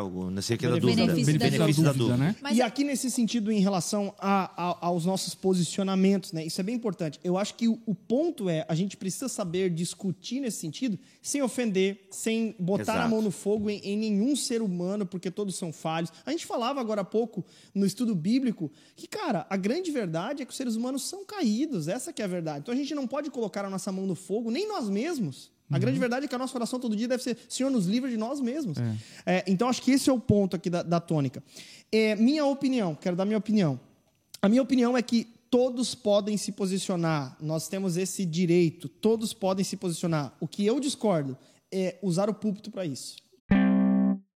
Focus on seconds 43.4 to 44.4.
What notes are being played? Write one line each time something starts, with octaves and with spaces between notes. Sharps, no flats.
G3 C4